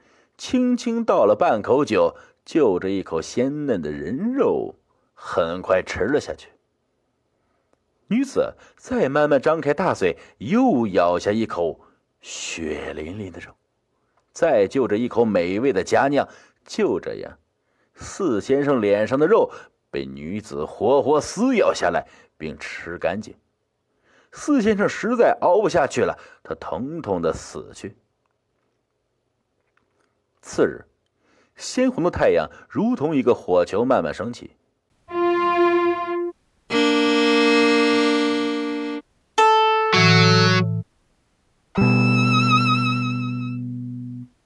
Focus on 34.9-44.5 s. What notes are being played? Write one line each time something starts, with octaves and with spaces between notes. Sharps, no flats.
F4
A#3 D4
A4
A2 E3 F#3
B2 G3 E6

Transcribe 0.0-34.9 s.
轻轻倒了半口酒，就着一口鲜嫩的人肉，很快吃了下去。女子再慢慢张开大嘴，又咬下一口血淋淋的肉，再就着一口美味的佳酿。就这样，四先生脸上的肉被女子活活撕咬下来，并吃干净。四先生实在熬不下去了，他疼痛的死去。次日，鲜红的太阳如同一个火球，慢慢升起。